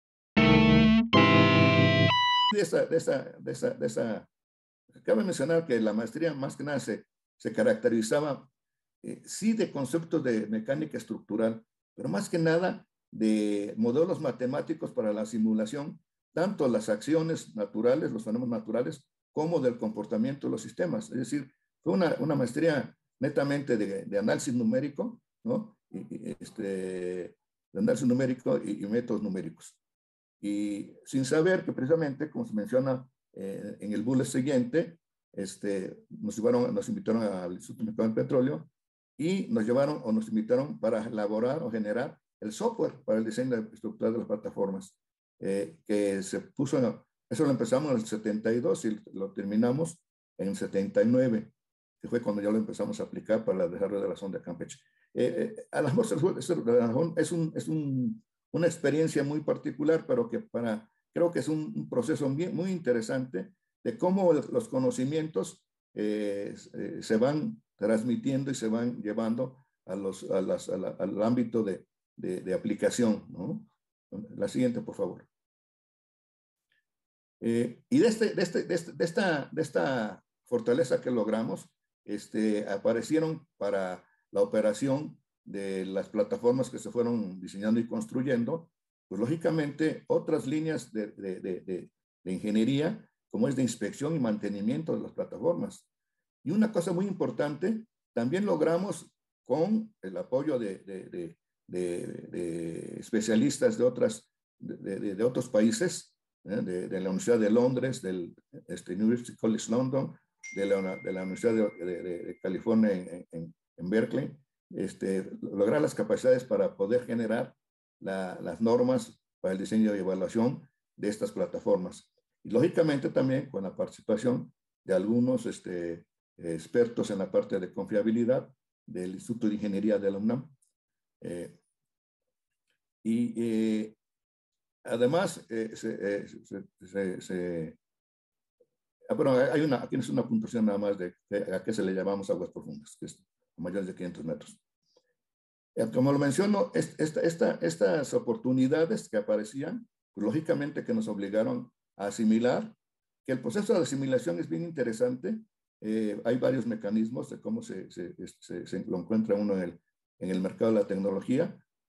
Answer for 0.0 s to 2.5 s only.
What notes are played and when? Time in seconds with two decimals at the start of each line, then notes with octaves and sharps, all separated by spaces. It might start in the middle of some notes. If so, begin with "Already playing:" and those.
0.37 C2 D#3 A3 C#7
1.14 G#2 C3 E3 E5 C6
2.10 B5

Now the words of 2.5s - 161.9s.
de esa, de esa, de esa, de esa, cabe mencionar que la maestría más que nada se, se caracterizaba, eh, sí, de conceptos de mecánica estructural, pero más que nada de modelos matemáticos para la simulación, tanto las acciones naturales, los fenómenos naturales, como del comportamiento de los sistemas. Es decir, fue una, una maestría netamente de, análisis numérico, ¿no? Y, este, de análisis numérico y, y, métodos numéricos. Y sin saber que precisamente, como se menciona eh, en el bullet siguiente, este, nos, llevaron, nos invitaron al Instituto Mexicano del Petróleo y nos llevaron o nos invitaron para elaborar o generar el software para el diseño estructural de las plataformas, eh, que se puso, en, eso lo empezamos en el 72 y lo terminamos en el 79, que fue cuando ya lo empezamos a aplicar para el desarrollo de la sonda Campeche. Eh, eh, es, un, es un, una experiencia muy particular, pero que para, creo que es un, un proceso bien, muy interesante de cómo los conocimientos eh, eh, se van transmitiendo y se van llevando a los, a las, a la, al ámbito de, de, aplicación. ¿no? La siguiente, por favor. Eh, y de, este, de, este, de, este, de, esta, de esta fortaleza que logramos, este, aparecieron para la operación de las plataformas que se fueron diseñando y construyendo, pues lógicamente otras líneas de, de, de, de, ingeniería, como es de inspección y mantenimiento de las plataformas. Y una cosa muy importante, también logramos con el apoyo de, de, de especialistas de, otras, de, otros países, ¿eh? de, la Universidad de Londres, del este, University College London, de la, de la Universidad de, California en, en, en, Berkeley, este, lograr las capacidades para poder generar la, las normas para el diseño y evaluación de estas plataformas. Y lógicamente también con la participación de algunos este, expertos en la parte de confiabilidad del Instituto de Ingeniería de la UNAM. Eh, y eh, además, eh, se, ah, bueno, hay una, aquí es una puntuación nada más de, a qué se le llamamos aguas profundas, que es mayores de 500 metros. Como lo menciono, esta, esta, estas oportunidades que aparecían, pues, lógicamente que nos obligaron a asimilar, que el proceso de asimilación es bien interesante. Eh, hay varios mecanismos de cómo se, se, se, lo encuentra uno en el, en el mercado de la tecnología.